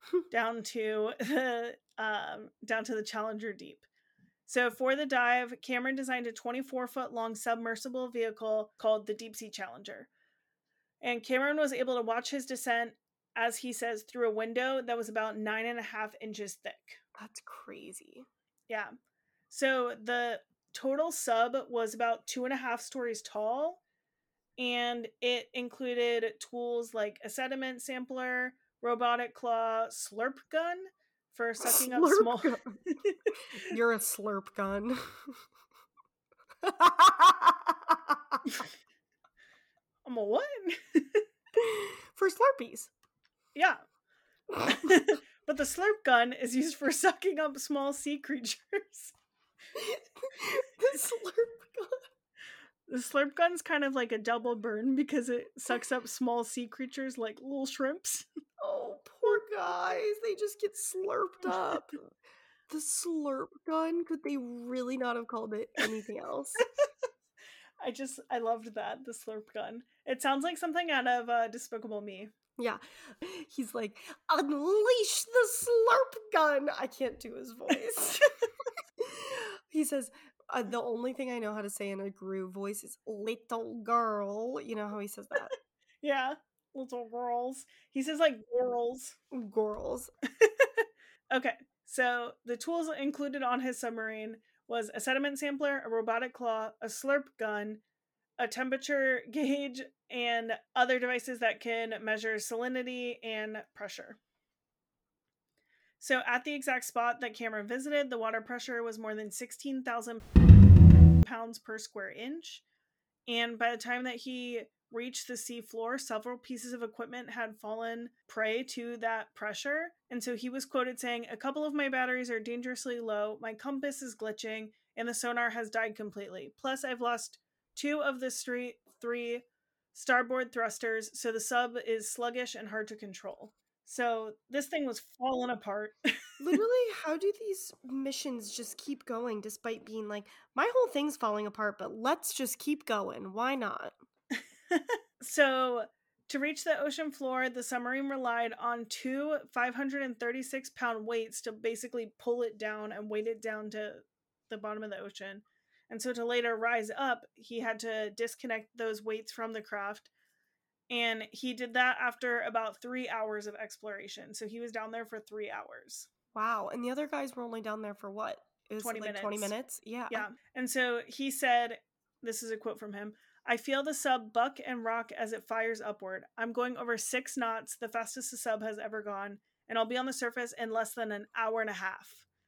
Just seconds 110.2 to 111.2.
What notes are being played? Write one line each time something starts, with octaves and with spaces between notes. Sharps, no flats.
E3
G2
F2
E2
E2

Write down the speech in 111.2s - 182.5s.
pounds per square inch. And by the time that he reached the sea floor, several pieces of equipment had fallen prey to that pressure. And so he was quoted saying, A couple of my batteries are dangerously low, my compass is glitching, and the sonar has died completely. Plus, I've lost two of the street three starboard thrusters, so the sub is sluggish and hard to control. So this thing was falling apart. Literally, how do these missions just keep going despite being like, my whole thing's falling apart, but let's just keep going? Why not? so to reach the ocean floor, the submarine relied on two 536 pound weights to basically pull it down and weight it down to the bottom of the ocean. And so to later rise up, he had to disconnect those weights from the craft. And he did that after about three hours of exploration. So he was down there for three hours. Wow. And the other guys were only down there for what? It was 20 like 20 minutes. minutes? Yeah. Yeah. And so he said, this is a quote from him I feel the sub buck and rock as it fires upward. I'm going over six knots, the fastest the sub has ever gone, and I'll be on the surface in less than an hour and a half.